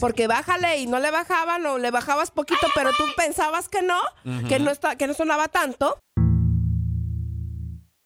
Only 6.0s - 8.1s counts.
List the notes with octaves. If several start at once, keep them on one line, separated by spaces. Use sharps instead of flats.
D#2 A2 E3